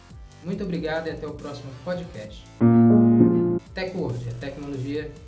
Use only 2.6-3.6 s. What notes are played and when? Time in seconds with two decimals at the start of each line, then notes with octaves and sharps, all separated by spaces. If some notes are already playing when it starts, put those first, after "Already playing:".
2.61 A#2
2.90 G#3
3.20 F3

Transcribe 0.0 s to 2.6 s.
Muito obrigado e até o próximo podcast.